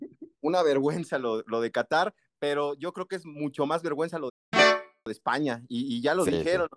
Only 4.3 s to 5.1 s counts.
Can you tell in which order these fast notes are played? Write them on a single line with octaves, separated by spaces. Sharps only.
A3 F#4 D5